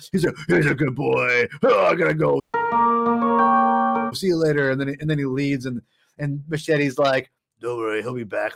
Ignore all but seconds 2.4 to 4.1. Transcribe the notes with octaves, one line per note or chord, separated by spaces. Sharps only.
A#4
A#3
A#3
C#5
G5
A#4